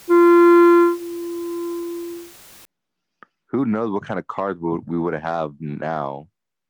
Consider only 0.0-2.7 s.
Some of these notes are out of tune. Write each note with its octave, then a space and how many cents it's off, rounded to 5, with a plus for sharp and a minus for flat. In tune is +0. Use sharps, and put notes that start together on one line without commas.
F4 -25
F4 -35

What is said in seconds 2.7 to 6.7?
Who knows what kind of cars we, we would have now?